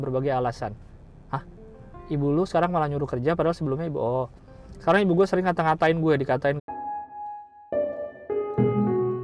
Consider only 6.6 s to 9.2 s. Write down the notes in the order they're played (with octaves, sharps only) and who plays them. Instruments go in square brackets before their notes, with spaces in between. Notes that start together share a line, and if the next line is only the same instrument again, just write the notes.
[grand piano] G#5
D5
G#4
[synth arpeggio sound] B2 G#3 B3 [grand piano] G#4
[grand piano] F#4